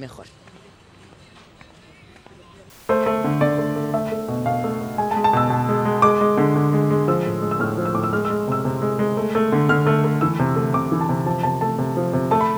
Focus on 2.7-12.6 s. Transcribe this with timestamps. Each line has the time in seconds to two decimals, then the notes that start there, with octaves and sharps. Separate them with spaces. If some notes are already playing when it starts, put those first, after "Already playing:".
2.89 A3 C5
3.06 A3
3.24 D3
3.41 D3 D5
3.58 A3
3.76 A3
3.94 A3 E5
4.12 A3
4.28 B2
4.46 B2 F5
4.64 A3
4.81 A3
4.98 G#3 G#5
5.11 A5
5.16 G#3
5.24 A5
5.33 B2 E6
5.50 B2
5.69 G#3
5.85 G#3
6.02 G#3 D6
6.21 G#3
6.37 D3
6.56 D3
6.73 G#3
6.90 G#3
7.08 F3 E6
7.25 A2
7.42 G#3
7.51 E6
7.60 A2 F6
7.78 F3
7.86 E6
7.94 A2 D6
8.04 E6
8.13 G#3 F6
8.25 E6
8.30 G#3
8.48 C3 E6
8.65 C3
8.82 G#3
8.99 G#3
9.17 A3
9.35 A3
9.52 D3
9.69 D3 F6
9.87 A3
10.04 A3
10.21 E3 E6
10.39 C3
10.56 A3
10.74 C3 D6
10.92 E3
11.01 A5
11.09 C3
11.26 F3 A5
11.43 C3 A5
11.61 A3 A5
11.79 C3
11.97 F3
12.13 C3
12.31 A3 A5
12.41 B5